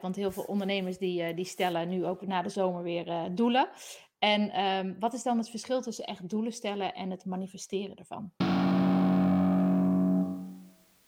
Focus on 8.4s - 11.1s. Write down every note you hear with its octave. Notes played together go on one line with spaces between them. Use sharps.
F#3 C#4 E4